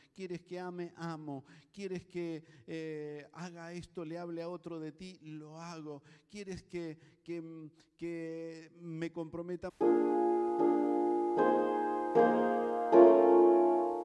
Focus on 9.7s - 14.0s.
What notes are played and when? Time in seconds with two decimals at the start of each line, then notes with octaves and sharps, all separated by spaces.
9.81 A#3 D4 F4 G#4
10.59 A#3 D4 F4 G#4
11.37 A#3 D#4 G#4 C5
12.15 A#3 D#4 G#4 C5
12.92 A3 C#4 F4 A#4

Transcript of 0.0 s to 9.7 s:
¿Quieres que ame? Amo. ¿Quieres que eh, haga esto, le hable a otro de ti? Lo hago. ¿Quieres que, que, que me comprometa